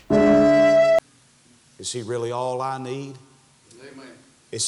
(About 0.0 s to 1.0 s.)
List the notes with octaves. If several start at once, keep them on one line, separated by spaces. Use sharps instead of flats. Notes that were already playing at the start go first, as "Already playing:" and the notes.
D3 G#3 D4 E5